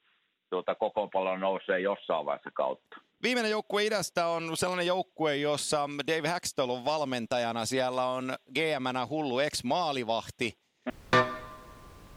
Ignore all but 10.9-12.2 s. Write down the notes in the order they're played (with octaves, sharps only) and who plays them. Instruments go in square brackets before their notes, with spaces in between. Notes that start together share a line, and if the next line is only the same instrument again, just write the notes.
[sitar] B2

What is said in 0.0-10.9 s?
tuota, kokoonpanolla nousee jossain vaiheessa kautta. Viimeinen joukkue idästä on sellainen joukkue, jossa Dave Hackstall on valmentajana. Siellä on GM-nä hullu ex-maalivahti.